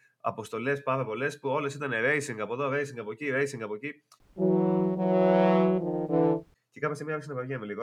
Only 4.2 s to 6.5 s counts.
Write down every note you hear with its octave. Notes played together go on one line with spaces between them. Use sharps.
E3 F#3
E3 F#3
D#3 F3
D3 E3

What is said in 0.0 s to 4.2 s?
αποστολές πάρα πολλές που όλες ήταν racing από εδώ, racing από εκεί, racing από εκεί.